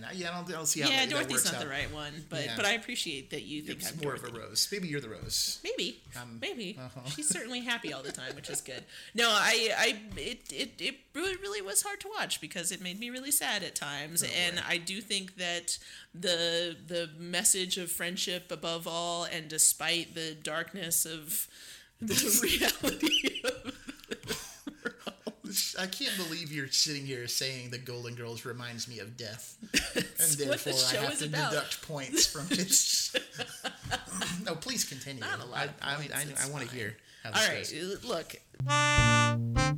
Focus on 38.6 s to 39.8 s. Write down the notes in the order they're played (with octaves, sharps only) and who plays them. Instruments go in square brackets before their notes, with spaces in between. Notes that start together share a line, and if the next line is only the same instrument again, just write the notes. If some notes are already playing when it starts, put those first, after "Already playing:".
Already playing: [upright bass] C3
[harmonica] D4
[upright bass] A#2
[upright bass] D3 [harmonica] C4